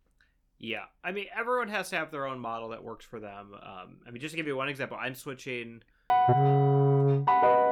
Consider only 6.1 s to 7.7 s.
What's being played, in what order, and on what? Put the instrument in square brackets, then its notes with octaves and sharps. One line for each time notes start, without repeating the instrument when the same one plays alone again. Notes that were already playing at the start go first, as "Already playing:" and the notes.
Already playing: [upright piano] F#5 B5
[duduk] B2
C#3
[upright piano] F#5 B5
B4 D#5